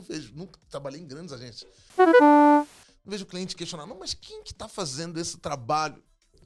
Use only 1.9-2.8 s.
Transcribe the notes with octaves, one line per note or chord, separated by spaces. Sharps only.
F#4
E4
B4
D4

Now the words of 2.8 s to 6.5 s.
não vejo o cliente questionar, não, mas quem que está fazendo esse trabalho?